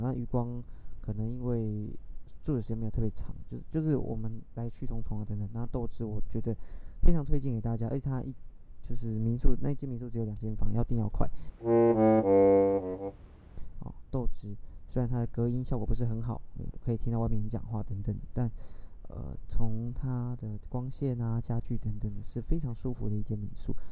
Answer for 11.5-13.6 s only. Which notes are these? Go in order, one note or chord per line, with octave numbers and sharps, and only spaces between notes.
A#2
A2
G2
F#2
G2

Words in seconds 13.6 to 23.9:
哦。豆汁虽然它的隔音效果不是很好，可以听到外面人讲话等等，但。呃，从它的光线啊、家具等等的，是非常舒服的一间民宿。